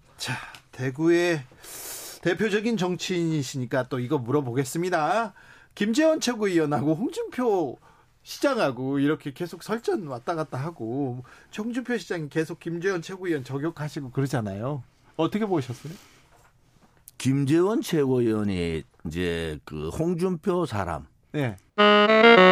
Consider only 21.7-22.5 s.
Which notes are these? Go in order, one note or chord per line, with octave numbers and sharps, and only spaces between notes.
G#3
A3
A#3
F#3